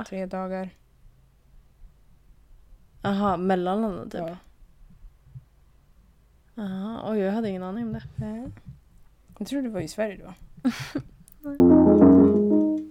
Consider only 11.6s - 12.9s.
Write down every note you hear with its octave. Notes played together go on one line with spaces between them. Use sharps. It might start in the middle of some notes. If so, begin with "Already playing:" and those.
Already playing: F2
D#4
G#3
F#2
G#3
G#3
D#4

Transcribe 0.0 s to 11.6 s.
tre dagar. Jaha, mellanlandet typ? Ja. Jaha, oj jag hade ingen aning om det. Nej. Jag tror du var i Sverige då.